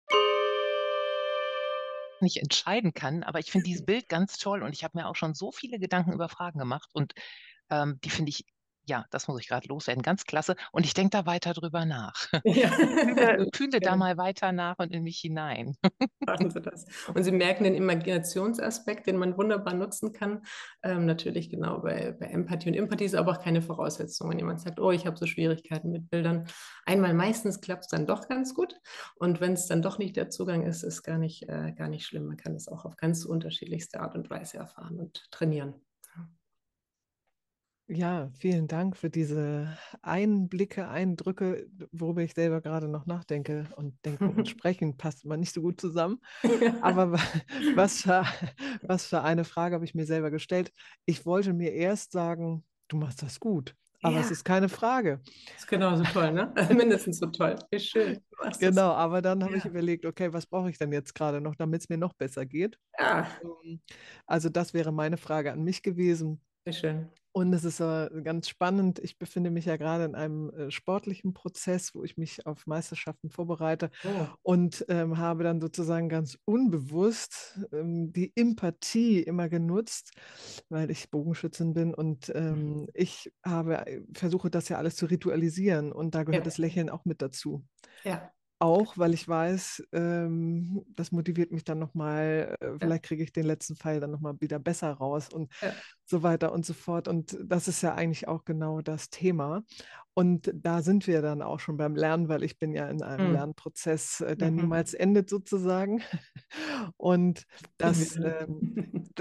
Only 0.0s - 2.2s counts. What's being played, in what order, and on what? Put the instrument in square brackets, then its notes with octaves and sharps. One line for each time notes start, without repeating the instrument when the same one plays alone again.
[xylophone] G#4 C6 C#7 [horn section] C5 D5